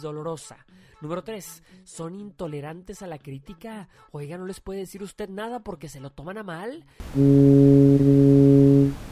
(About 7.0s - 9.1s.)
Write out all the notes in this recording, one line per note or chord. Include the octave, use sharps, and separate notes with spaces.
C#3
C#3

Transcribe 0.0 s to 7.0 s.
dolorosa. Número 3. Son intolerantes a la crítica. Oiga, no les puede decir usted nada porque se lo toman a mal.